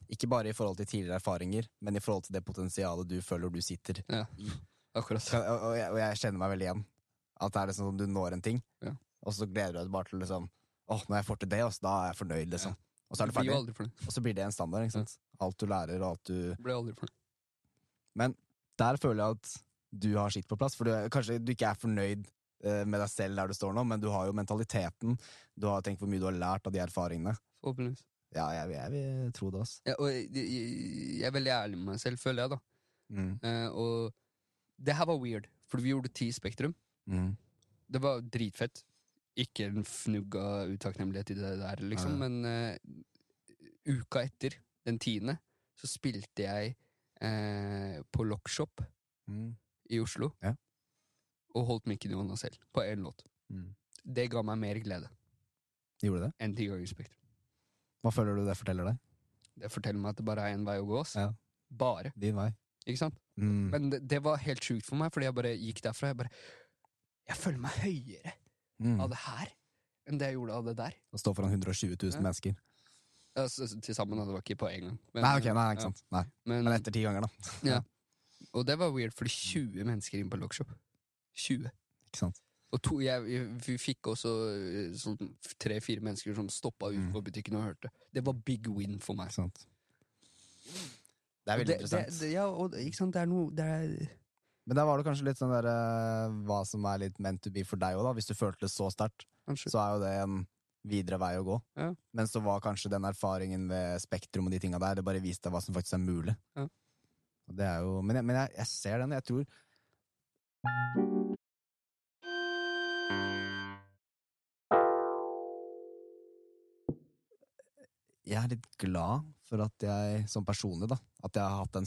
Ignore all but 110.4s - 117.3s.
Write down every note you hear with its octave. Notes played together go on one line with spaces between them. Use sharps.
B2 G#5 F6 A6
G3 A#3 D4 F#4 G4
F4 G6
G2
F4 G4 A4 B4 D#5 F5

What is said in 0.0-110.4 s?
Ikke bare i forhold til tidligere erfaringer, men i forhold til det potensialet du føler du sitter Ja, akkurat. Og, og, jeg, og jeg kjenner meg veldig igjen. At det er liksom sånn du når en ting, Ja. og så gleder du deg bare til liksom Åh, når jeg får til det, også, da er jeg fornøyd, liksom. Og så er Du ferdig. Og så blir det en standard. ikke sant? Alt du lærer, og alt du Du blir aldri fornøyd. Men der føler jeg at du har skitt på plass. For du, kanskje du ikke er fornøyd eh, med deg selv der du står nå, men du har jo mentaliteten. Du har tenkt hvor mye du har lært av de erfaringene. Forhåpentligvis. Ja, jeg, jeg vil tro det, altså. Ja, og jeg, jeg, er veldig ærlig med meg selv, føler jeg, da. Mm. Eh, og det her var weird, for vi gjorde ti Spektrum. Mm. Det var dritfett. Ikke en fnugg av utakknemlighet i det der, liksom, Ja. men uh, uka etter, den tiende, så spilte jeg eh, på Lockshop Mm. i Oslo. Ja. Og holdt mikken i hånda selv, på én låt. Mm. Det ga meg mer glede Gjorde det? enn ti ganger Spektrum. Hva føler du det forteller deg? Det forteller meg at det bare er én vei å gå. ass. Ja. Bare. Din vei. Ikke sant? Mm. Men det, det var helt sjukt for meg, fordi jeg bare gikk derfra. Jeg bare Jeg føler meg høyere Mm. av det her enn det jeg gjorde av det der. Å stå foran 120 000 Ja. mennesker. Altså, til sammen, det var ikke på en gang. Men, Nei, ok, nei, ikke ja. sant. Nei. Men, Men etter ti ganger, da. ja. Og det var weird, fordi 20 mennesker inn på Lockshop. 20. Ikke sant? Og to, jeg, vi fikk også eh, sånn tre-fire mennesker som stoppa Mm. utenfor butikken og hørte. Det var big win for meg. Ikke sant? Det er veldig det, interessant. Det, det, ja, og ikke sant, det er noe det er, Men der var det kanskje litt sånn der eh, hva som er litt meant to be for deg òg, da. Hvis du følte det så sterkt, så er jo det en videre vei å gå. Ja. Men så var kanskje den erfaringen ved Spektrum og de tinga der, det bare viste deg hva som faktisk er mulig. Ja. Det er jo, men jeg, men jeg, jeg ser den, jeg tror